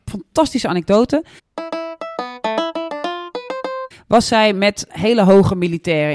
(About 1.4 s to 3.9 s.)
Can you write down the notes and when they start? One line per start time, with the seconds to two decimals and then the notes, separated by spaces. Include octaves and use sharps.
1.58 E4
1.72 E4
2.01 E5
2.19 B3
2.44 A3
2.58 E4
2.75 E4
2.91 D4
3.04 F4
3.35 B4
3.50 C5
3.64 C5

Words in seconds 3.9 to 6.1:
was zij met hele hoge militairen.